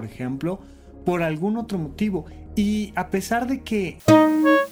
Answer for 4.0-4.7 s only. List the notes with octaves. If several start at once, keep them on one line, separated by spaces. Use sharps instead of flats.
D#4 D#5
C#5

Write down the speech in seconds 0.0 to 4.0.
ejemplo, por algún otro motivo. Y a pesar de que